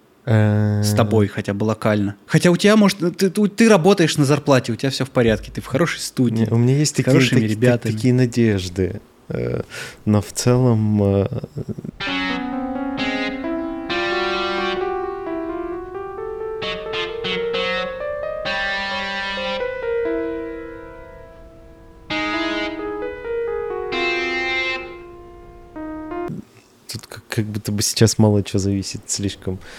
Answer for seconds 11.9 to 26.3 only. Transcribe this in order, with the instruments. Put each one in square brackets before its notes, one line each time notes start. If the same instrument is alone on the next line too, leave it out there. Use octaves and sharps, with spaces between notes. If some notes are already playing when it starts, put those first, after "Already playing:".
[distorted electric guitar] G3
[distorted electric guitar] F#3 [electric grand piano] C#4
[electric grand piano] B3
C4
C#4
[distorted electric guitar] G#3 [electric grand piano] C4
[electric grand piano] E4
[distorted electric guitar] G3 [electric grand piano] F4
[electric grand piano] F#4
F4
F#4
F#4
G4
F#4
E4
F4
F#4
G4
A4
A4
[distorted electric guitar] F#3 [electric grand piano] D#5
[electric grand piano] A4
[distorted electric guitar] F3
[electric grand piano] A#4
[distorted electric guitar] F#3
[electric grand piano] A#4
[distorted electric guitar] F#3 [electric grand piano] C5
[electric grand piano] C#5
D5
D#5
[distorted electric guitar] G3 [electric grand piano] C#5
[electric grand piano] C#5
C5
B4
A#4
E4
[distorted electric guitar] G#3 [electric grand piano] D#4
[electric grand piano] E4
G#4
B4
A#4
G#4
F#4
[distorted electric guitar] C4 [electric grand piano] F4
[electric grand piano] D#4
F4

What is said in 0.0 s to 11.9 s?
Э, С тобой хотя бы локально. Хотя у тебя, может, ты, ты- ты работаешь на зарплате, у тебя все в порядке, ты в хорошей студии. Не, У меня есть такие, хорошими таки- ребятами. такие надежды. Э, Но в целом, э,